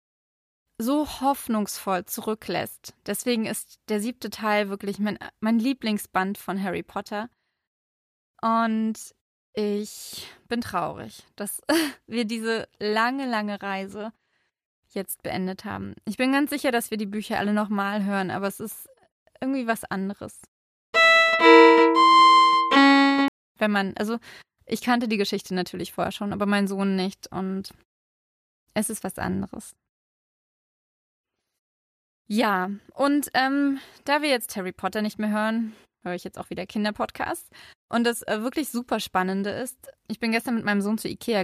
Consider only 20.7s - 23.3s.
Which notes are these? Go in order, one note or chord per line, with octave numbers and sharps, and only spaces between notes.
E5
E4 A#4
C6
C#4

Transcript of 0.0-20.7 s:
so hoffnungsvoll zurücklässt. Deswegen ist der siebte Teil wirklich mein, mein Lieblingsband von Harry Potter. Und ich bin traurig, dass wir diese lange, lange Reise jetzt beendet haben. Ich bin ganz sicher, dass wir die Bücher alle nochmal hören, aber es ist irgendwie was anderes.